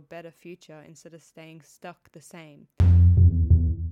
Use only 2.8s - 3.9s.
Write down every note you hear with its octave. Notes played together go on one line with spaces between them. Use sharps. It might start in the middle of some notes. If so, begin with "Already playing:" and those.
Already playing: F2
F2
E2
E2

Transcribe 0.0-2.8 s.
a better future instead of staying stuck the same.